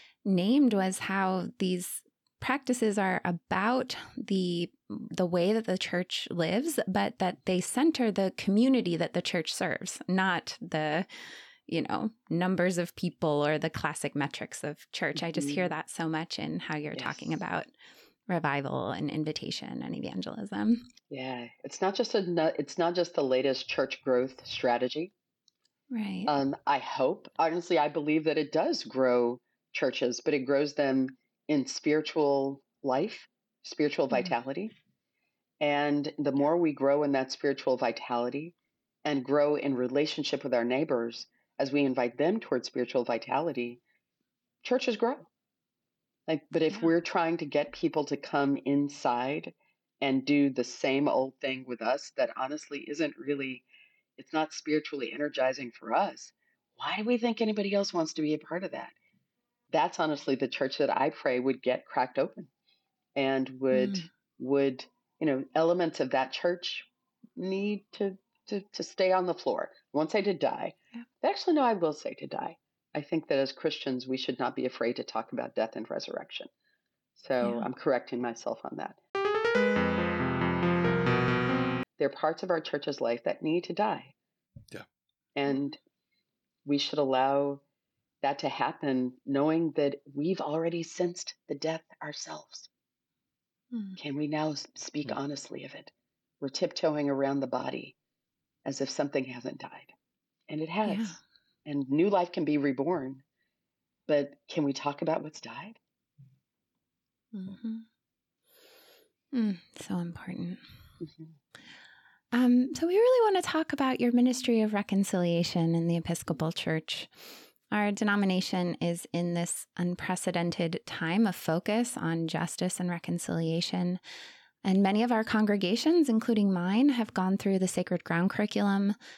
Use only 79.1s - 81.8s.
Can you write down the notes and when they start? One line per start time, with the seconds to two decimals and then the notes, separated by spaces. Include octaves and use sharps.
79.15 G4
79.25 G#4
79.35 A4
79.45 A#4
79.55 G#3 B4
79.76 F2
79.98 F3
80.20 C3
80.41 F2
80.63 F3
80.84 C2 A#4
81.06 B2
81.28 B2
81.49 C4